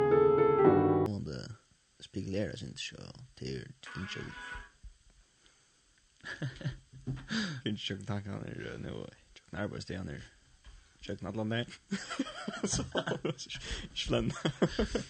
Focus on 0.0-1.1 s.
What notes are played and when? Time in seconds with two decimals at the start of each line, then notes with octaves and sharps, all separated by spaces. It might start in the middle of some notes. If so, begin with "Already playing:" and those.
Already playing: D#2 C#3 G#4
0.11 A4
0.38 A4
0.58 G4
0.64 G2 D#3 G3 F#4